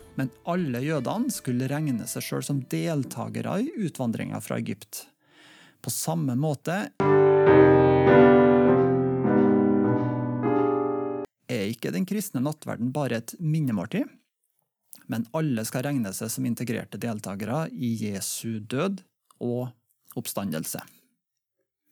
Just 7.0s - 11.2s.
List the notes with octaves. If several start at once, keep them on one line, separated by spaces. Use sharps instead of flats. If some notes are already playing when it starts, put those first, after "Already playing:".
Already playing: G2 D3 G3 D4
F2 C3 D#3
D3 G3 B3 D4 F4
C3 F3 C4
G#2 G3 B3 D#4
B2 B3 D4
G3 D4 F4 G#4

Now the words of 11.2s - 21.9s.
er ikke den kristne nattverden bare et minnemåltid, men alle skal regne seg som integrerte deltakere i Jesu død og oppstandelse.